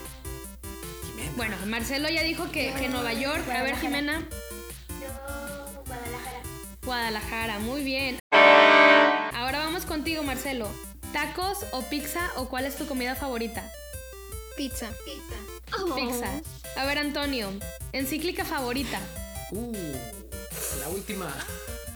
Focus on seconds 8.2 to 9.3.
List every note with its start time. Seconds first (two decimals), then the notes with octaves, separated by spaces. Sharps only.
8.33 D3 G3 A3 D4 D#4